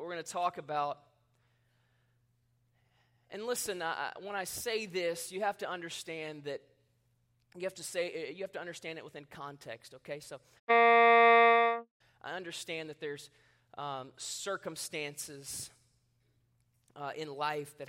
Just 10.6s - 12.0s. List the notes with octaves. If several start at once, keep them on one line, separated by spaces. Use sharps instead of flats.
A#3